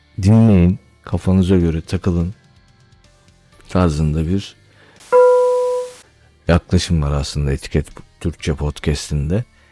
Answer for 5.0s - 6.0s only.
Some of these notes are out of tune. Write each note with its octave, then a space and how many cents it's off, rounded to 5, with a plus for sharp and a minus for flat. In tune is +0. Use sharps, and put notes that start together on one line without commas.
B4 +15 B5 +0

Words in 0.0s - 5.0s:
dinleyin. Kafanıza göre takılın. Tarzında bir